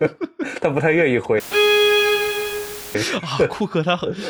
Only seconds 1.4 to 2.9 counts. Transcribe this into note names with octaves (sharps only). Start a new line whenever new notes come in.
G#4 G#5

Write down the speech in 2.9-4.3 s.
啊，库克他很